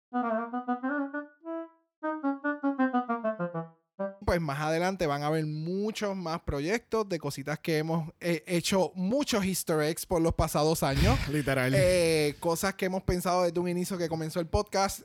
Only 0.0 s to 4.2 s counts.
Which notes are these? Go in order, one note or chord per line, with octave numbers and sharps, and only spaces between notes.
B3
A#3
A3
A#3
B3
B3
C4
D4
C#4
D4
E4
D#4
C#4
D4
C#4
C4
B3
A#3
A3
F3
E3
G3